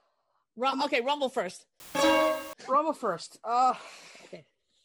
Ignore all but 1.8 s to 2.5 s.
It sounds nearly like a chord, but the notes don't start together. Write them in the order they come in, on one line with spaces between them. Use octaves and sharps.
C4 C#5 D#4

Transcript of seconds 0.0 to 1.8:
Rum- okay, Rumble first.